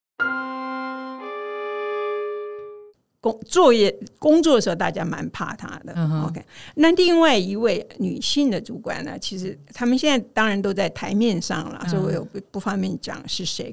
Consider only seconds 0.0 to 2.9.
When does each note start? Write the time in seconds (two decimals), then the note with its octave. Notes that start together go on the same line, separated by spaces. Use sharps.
0.20 C4 C6 F6
1.20 G#4 D5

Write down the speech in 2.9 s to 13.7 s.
工作业工作的时候，大家蛮怕他的。OK，那另外一位女性的主管呢？其实他们现在当然都在台面上了，所以我有不不方便讲是谁。